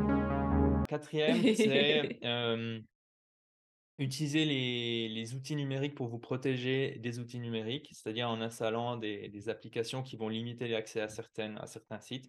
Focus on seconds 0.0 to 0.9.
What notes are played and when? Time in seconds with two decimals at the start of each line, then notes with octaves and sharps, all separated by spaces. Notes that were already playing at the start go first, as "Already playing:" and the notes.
Already playing: D#2 C#3 G#3
0.09 C#4
0.30 C#3
0.52 D#2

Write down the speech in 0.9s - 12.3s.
Quatrième, c'est utiliser les, les, outils numériques pour vous protéger des outils numériques, c'est-à-dire en installant des, des, applications qui vont limiter l'accès à, certaines, à certains sites.